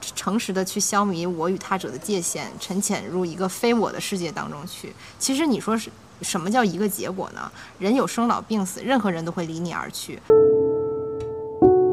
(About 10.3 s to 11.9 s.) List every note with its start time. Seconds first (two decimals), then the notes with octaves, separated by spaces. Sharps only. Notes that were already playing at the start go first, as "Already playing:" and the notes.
Already playing: A4
11.62 F#4